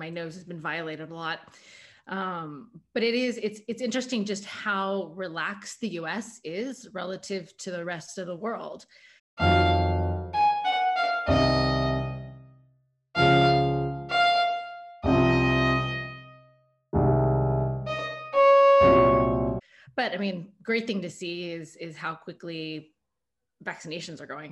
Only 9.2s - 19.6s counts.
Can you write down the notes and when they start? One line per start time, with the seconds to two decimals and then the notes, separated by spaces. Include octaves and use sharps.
9.39 F2 D#3 F#3 F5
10.34 G#5
10.65 F#5
10.96 F5
11.28 C2 C3 D#3 D#5
13.16 C#2 C#3 F3 F5
14.10 F5
15.04 C2 C3 F3 C4 D#5
16.93 C2 C3 D#3 G#3
17.87 D#5
18.34 C#5
18.80 C2 A#2 F#3 C4